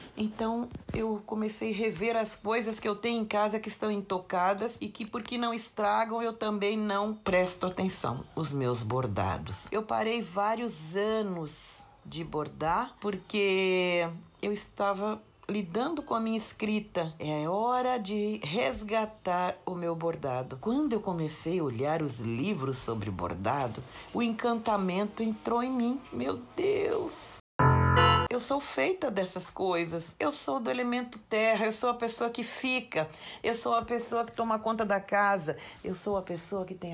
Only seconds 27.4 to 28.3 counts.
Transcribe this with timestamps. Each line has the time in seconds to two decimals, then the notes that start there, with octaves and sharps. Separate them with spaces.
27.59 F1
27.97 F4 A4 B4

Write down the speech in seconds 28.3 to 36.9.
Eu sou feita dessas coisas. Eu sou do elemento terra, eu sou a pessoa que fica, eu sou a pessoa que toma conta da casa, eu sou a pessoa que tem